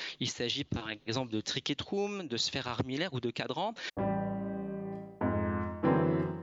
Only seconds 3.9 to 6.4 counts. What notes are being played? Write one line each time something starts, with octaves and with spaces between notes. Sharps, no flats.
A1 G3 G4
F2 G#2
F#2 D3 E3 F#3 B3 C4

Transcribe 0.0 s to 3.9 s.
Il s'agit par exemple de triquetrum, de sphères armillaires ou de cadrans,